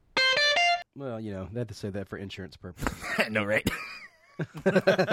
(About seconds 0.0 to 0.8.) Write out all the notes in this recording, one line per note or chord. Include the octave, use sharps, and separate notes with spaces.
C5
D5
F5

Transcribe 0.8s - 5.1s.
Well, you know, they had to say that for insurance purposes. no, right?